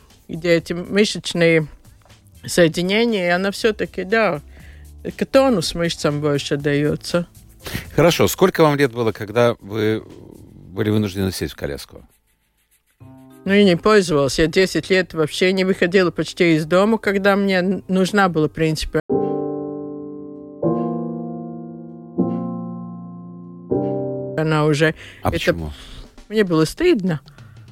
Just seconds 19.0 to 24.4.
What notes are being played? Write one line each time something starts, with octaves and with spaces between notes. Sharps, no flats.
D3 G3 C4 G4 A#4
E3 A#3 F4 C5
A#2 F3 C4
C3 G3 D4 G4 A#4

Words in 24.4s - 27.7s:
она уже... А Это... почему? Мне было стыдно.